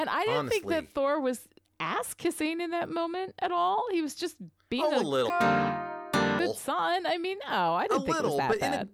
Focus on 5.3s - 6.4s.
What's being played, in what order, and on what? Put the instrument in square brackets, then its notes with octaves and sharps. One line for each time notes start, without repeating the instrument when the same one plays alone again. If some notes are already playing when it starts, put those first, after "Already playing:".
Already playing: [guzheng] F4 G4
[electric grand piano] F2 D3 G3 A#3 [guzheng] D#4
[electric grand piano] F2 D3 G3 A#3 [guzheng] D4